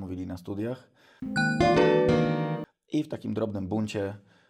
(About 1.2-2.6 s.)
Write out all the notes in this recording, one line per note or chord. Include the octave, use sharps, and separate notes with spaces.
G#3 C4
D#3 A#3 G5 F#6
E3 F4 D5
D4 F#4 A4 B4
D#3 A#3